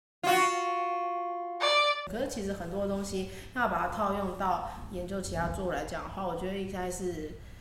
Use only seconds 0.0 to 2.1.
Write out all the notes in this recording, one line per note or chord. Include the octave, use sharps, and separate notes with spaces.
F4 F#4
D5